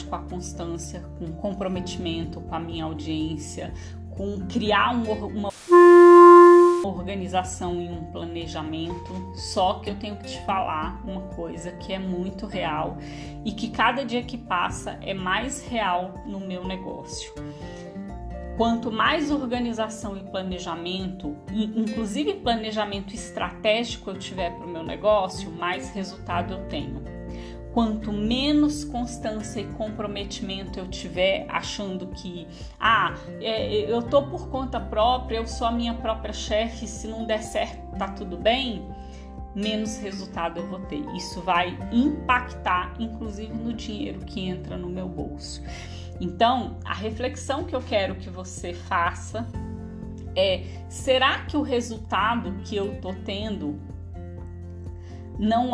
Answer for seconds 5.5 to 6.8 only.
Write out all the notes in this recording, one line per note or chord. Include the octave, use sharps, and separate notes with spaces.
F4